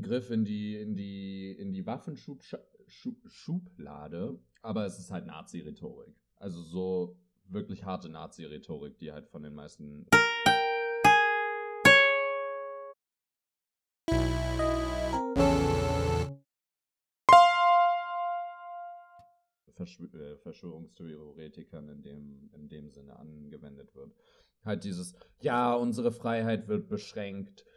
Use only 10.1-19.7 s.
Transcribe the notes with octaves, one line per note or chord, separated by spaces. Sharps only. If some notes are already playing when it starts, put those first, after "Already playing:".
A#4
G5
G#4
C#5
B1 E4
D#5
C4 A#4
A#1 E2 C#3 C#4 A4
F5 C6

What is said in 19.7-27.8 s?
Verschw äh, Verschwörungstheoretikern in dem, in dem Sinne angewendet wird. Halt dieses, ja, unsere Freiheit wird beschränkt,